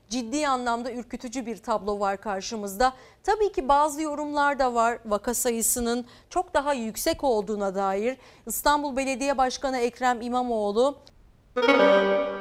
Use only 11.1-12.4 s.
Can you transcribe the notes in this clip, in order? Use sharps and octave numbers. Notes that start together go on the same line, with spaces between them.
B3
A#4
C#4
B3
G3